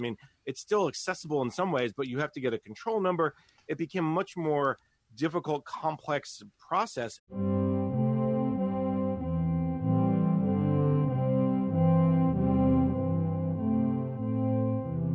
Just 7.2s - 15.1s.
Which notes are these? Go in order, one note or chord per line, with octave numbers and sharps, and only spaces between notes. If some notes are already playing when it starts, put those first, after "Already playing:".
G2 G3 C4
C3 A3 C4
G2 G3 C4
E2 E3 C4
A2 E3 G3 C4
G2 D3 C4
C3 G3 C4
G2 E3 C4
E2 C3 G3 C4
G2 E3 C4
C3 A3 C4
A2 A3 C4
E2 C3 E3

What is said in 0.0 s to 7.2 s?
I mean, it's still accessible in some ways, but you have to get a control number. It became much more difficult, complex process.